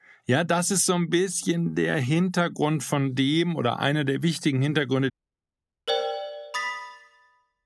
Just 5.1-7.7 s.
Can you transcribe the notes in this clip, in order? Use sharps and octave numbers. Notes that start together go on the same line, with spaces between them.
A#4 C5 D5 G5
B5 D#6 A6 B6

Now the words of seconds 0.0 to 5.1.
Ja, das ist so ein bisschen der Hintergrund von dem oder einer der wichtigen Hintergründe,